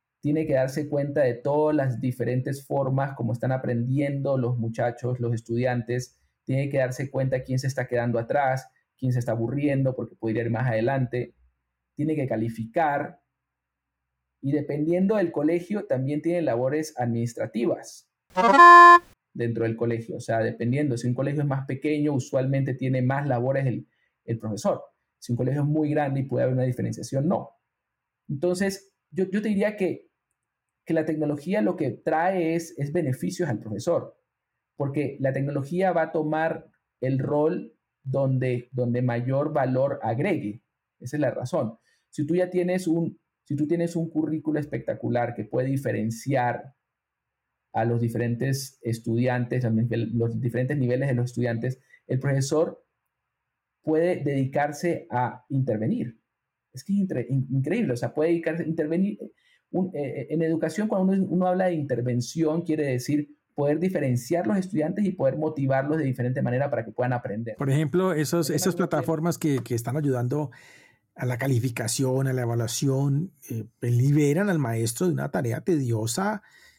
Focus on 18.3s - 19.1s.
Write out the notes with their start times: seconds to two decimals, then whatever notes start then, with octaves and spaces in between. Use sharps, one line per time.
18.37 F#3
18.42 A#3
18.47 G3
18.52 C#4
18.58 F4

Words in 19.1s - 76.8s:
dentro del colegio. O sea, dependiendo, si un colegio es más pequeño, usualmente tiene más labores el, profesor. Si un colegio es muy grande y puede haber una diferenciación, no. Entonces, yo, te diría que, la tecnología lo que trae es, es beneficios al profesor, porque la tecnología va a tomar el rol donde, donde mayor valor agregue. Esa es la razón. Si tú ya tienes un, si tú tienes un currículo espectacular que puede diferenciar a los diferentes estudiantes, a los diferentes niveles de los estudiantes, el profesor puede dedicarse a intervenir. Es que es increíble, o sea, puede dedicarse a intervenir. Eh, eh, en educación, cuando uno, habla de intervención, quiere decir poder diferenciar los estudiantes y poder motivarlos de diferente manera para que puedan aprender. Por ejemplo, esos, esas plataformas que, que están ayudando a la calificación, a la evaluación, eh, pues, liberan al maestro de una tarea tediosa